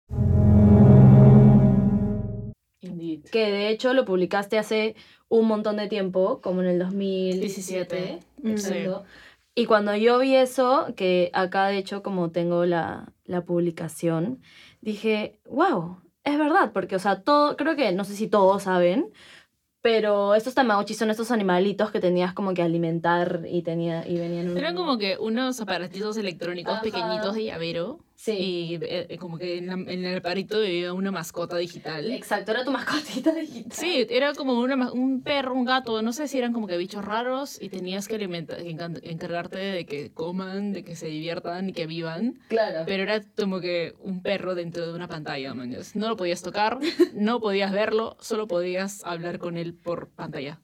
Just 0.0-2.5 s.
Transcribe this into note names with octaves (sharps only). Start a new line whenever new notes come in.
F1 E2 A2 G3 G#3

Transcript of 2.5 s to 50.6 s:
Indeed. que de hecho lo publicaste hace un montón de tiempo, como en el 2017. 17, Exacto. Y cuando yo vi eso, que acá de hecho como tengo la, la publicación, dije, wow, es verdad, porque o sea, todo, creo que, no sé si todos saben, pero estos tamagotchis son estos animalitos que tenías como que alimentar y, tenía, y venían Eran como que unos aparatitos electrónicos pequeñitos de llavero. Sí. Y eh, como que en, la- en el aparito vivía una mascota digital. Exacto, era tu mascotita digital. Sí, era como una, un perro, un gato, no sé si eran como que bichos raros y tenías que encargarte de que coman, de que se diviertan y que vivan. Claro. Pero era como que un perro dentro de una pantalla, mañas. No lo podías tocar, no podías verlo, solo podías hablar con él por pantalla.